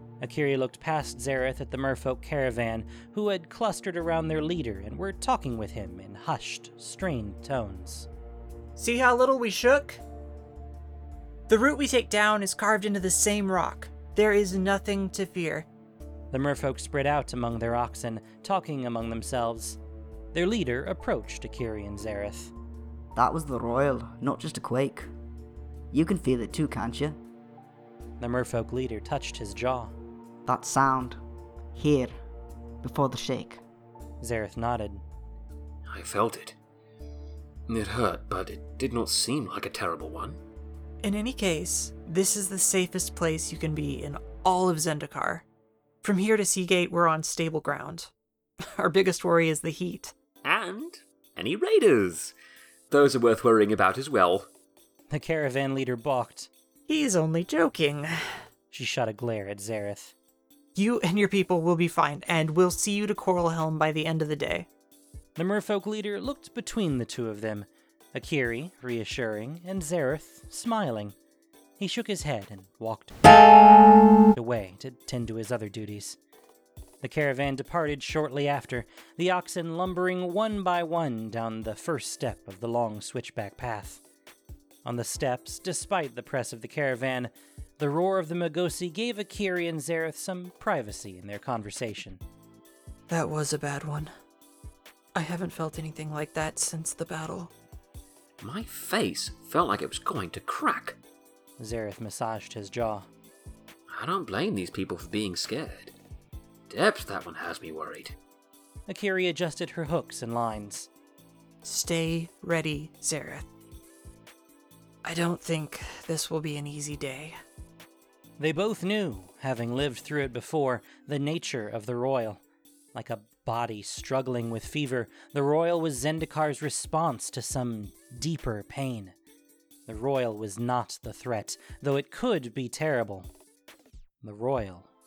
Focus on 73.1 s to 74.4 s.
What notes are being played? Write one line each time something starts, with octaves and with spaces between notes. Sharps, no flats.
G#3 A3 A4 F5 G#5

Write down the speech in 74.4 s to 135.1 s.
away to tend to his other duties. The caravan departed shortly after, the oxen lumbering one by one down the first step of the long switchback path. On the steps, despite the press of the caravan, the roar of the Magosi gave Akiri and Zareth some privacy in their conversation. That was a bad one. I haven't felt anything like that since the battle. My face felt like it was going to crack. Zareth massaged his jaw. I don't blame these people for being scared. Depth, that one has me worried. Akiri adjusted her hooks and lines. Stay ready, Zareth. I don't think this will be an easy day. They both knew, having lived through it before, the nature of the Roil. Like a body struggling with fever, the Roil was Zendikar's response to some deeper pain. The Roil was not the threat, though it could be terrible. The Roil